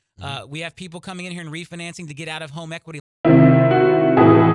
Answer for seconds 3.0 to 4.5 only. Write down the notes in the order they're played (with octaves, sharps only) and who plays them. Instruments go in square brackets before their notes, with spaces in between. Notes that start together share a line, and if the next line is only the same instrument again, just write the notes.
[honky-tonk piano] C3 D#3 E4
F#4
A2 E3 G#4